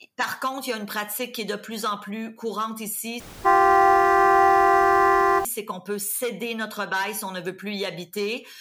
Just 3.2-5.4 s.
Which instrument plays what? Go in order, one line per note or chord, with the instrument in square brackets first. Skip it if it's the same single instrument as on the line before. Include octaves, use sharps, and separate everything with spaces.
[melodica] F4 G4